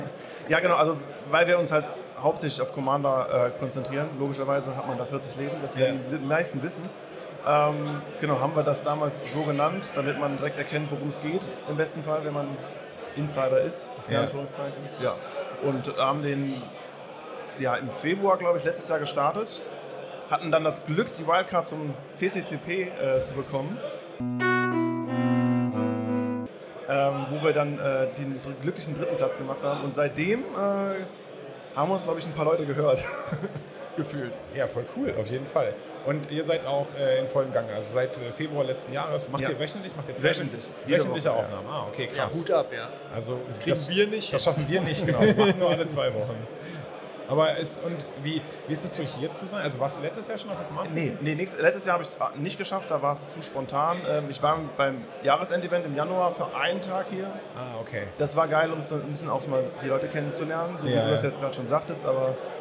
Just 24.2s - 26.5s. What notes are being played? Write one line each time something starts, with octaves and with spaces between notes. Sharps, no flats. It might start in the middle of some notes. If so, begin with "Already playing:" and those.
Already playing: B2
F#4
E4
B2 C4
A2 B3
B3